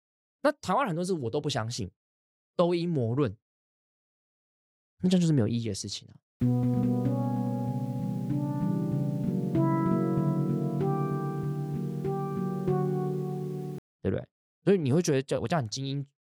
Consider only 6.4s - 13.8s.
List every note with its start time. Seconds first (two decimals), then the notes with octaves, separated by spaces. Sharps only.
6.41 B2 B3
6.63 B3
6.73 G3 A#3
6.83 B3
7.05 B2 C#4
7.36 G3 A#3
7.67 C#3
7.99 E3 G3
8.29 C#3 D4
8.60 E3 G3
8.92 C#3
9.24 F#3 A#3
9.55 C#3 E4
9.86 F#3
9.91 A#3
10.17 D3
10.49 A#3
10.80 D3 G4
11.12 A#3
11.43 D3
11.74 F#3 A#3
12.05 D3 G4
12.36 F#3 A#3
12.68 D3 F#4